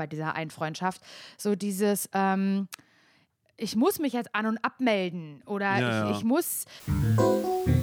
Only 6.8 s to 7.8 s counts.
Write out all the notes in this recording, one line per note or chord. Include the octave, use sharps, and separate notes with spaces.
C#2 G2 D3
A2 A#3
G#3 C4 E4 F#4 B4 C5
F#4
F2 B2 D#3 C4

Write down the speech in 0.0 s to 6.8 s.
bei dieser einen Freundschaft. So dieses, ähm, ich muss mich jetzt an- und abmelden oder Ja, ich, ja. ich muss